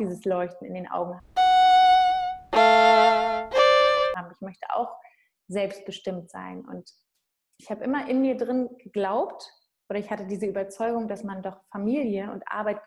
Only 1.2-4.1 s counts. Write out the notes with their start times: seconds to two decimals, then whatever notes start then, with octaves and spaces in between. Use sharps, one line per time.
1.37 F#5
2.53 A3 F5
3.52 C5 D5